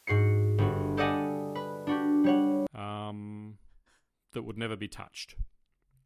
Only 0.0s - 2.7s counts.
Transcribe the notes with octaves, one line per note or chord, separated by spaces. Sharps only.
G#2 F#4 C7 C#7
G1 F#4
G4 A4 D5 D#5 F#5 G#5
B4
D4 F#4 G4
G3 C#5 F#5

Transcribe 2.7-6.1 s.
um, that would never be touched.